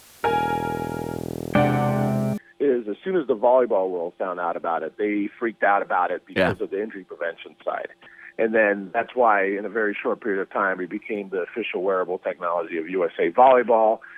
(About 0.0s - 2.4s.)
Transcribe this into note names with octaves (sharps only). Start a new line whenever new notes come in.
E1 A#4 G#5
C3 G#3 D4 D5 F#5 G5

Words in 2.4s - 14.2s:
is as soon as the volleyball world found out about it, they freaked out about it because Yeah. of the injury prevention side. And then that's why, in a very short period of time, we became the official wearable technology of USA Volleyball.